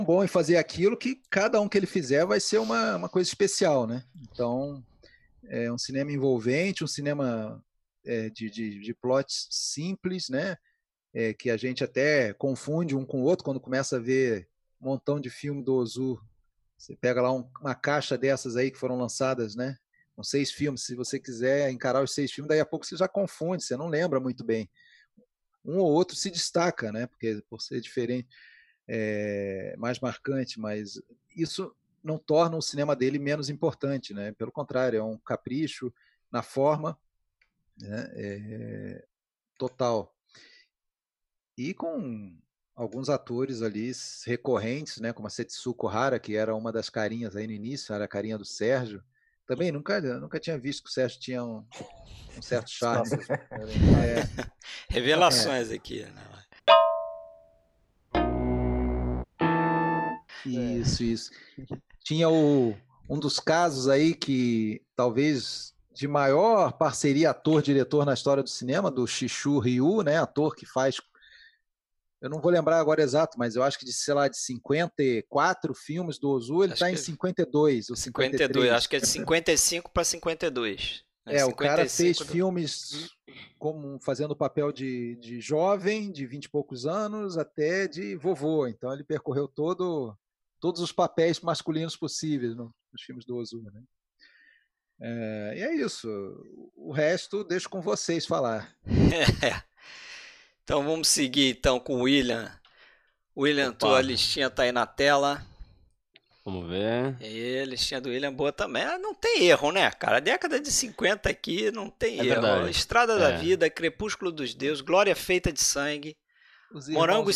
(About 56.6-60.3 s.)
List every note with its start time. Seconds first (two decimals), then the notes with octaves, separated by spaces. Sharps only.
56.68 D5 E5 A#5 C6 D#6
58.15 B1 B2 D#4 F4
59.41 E2 B2 D#3 E3 A5